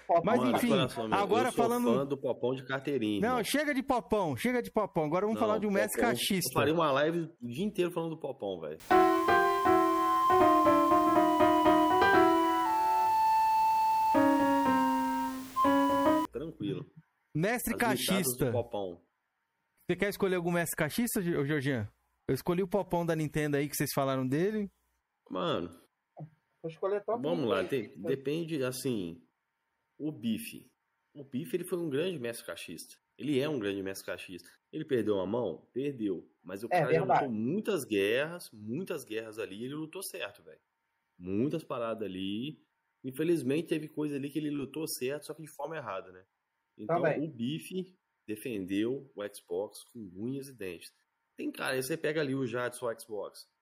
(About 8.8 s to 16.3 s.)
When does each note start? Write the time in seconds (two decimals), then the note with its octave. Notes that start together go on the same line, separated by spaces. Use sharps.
8.91 E4 F#4 C6
9.28 F4 G4
9.65 E4 F#4
10.30 F#4
10.40 D#4 F4
10.65 D4 E4
10.91 D#4 F4
11.06 E4
11.15 D#4 F4 B5
11.40 D#4 F4
11.65 D#4 F4
11.90 F#4
12.02 G4
12.13 E4 F#4
12.66 A5
14.14 C#4 D#4 A#5
14.40 C#4
14.65 C4
15.56 C6
15.64 C#4 B5
15.89 C#4
16.06 D#4